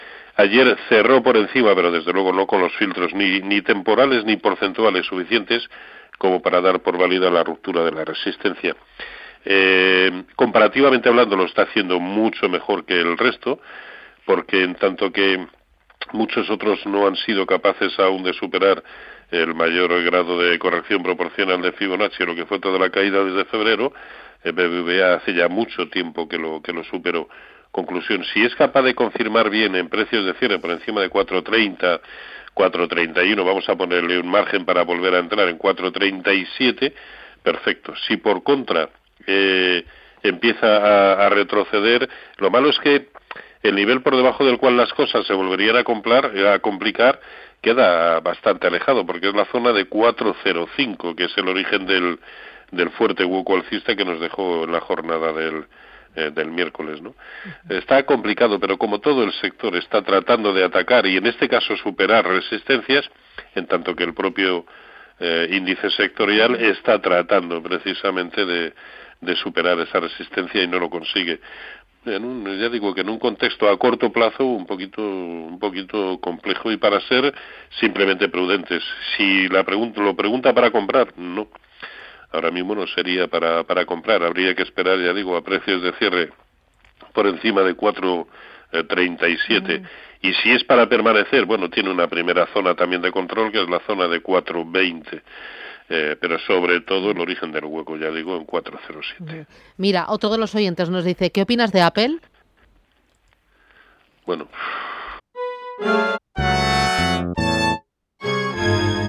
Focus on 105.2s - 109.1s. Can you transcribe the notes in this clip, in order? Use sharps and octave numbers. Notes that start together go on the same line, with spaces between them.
B4
G3 A3 G#4 C#5 F5 A5
C#2 F#3 A3 F#5
F2
E2 A2 C#5 A5
C3 G3 G#4 C#6 G#6
G1 G#2 D#4 F4 A4 G#6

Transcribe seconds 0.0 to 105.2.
Ayer cerró por encima, pero desde luego no con los filtros ni, ni temporales ni porcentuales suficientes como para dar por válida la ruptura de la resistencia. Eh, comparativamente hablando lo está haciendo mucho mejor que el resto, porque en tanto que muchos otros no han sido capaces aún de superar el mayor grado de corrección proporcional de Fibonacci, lo que fue toda la caída desde febrero, el BBVA hace ya mucho tiempo que lo, que lo superó. Conclusión, si es capaz de confirmar bien en precios de cierre por encima de 4.30, 4.31, vamos a ponerle un margen para volver a entrar en 4.37, perfecto. Si por contra eh, empieza a, retroceder. Lo malo es que el nivel por debajo del cual las cosas se volverían a, comprar, a complicar queda bastante alejado, porque es la zona de 405, que es el origen del, del fuerte hueco alcista que nos dejó en la jornada del, eh, del miércoles. ¿no? Está complicado, pero como todo el sector está tratando de atacar y en este caso superar resistencias, en tanto que el propio eh, índice sectorial está tratando precisamente de, de superar esa resistencia y no lo consigue. en un, ya digo que en un contexto a corto plazo un poquito un poquito complejo. Y para ser simplemente prudentes. Si la pregunta lo pregunta para comprar no. Ahora mismo no sería para para comprar. Habría que esperar ya digo a precios de cierre por encima de 4.37 y si es para permanecer bueno tiene una primera zona también de control que es la zona de 4.20 eh, pero sobre todo el origen del hueco, ya digo, en 407. Mira, otro de los oyentes nos dice, ¿qué opinas de Apple? Bueno,